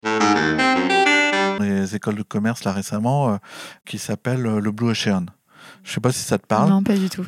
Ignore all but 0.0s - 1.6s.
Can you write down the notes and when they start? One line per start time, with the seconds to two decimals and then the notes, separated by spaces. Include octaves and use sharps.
0.05 A2
0.20 G#2
0.35 D#2
0.58 C4
0.75 F#2
0.90 G4
1.06 D4
1.33 G3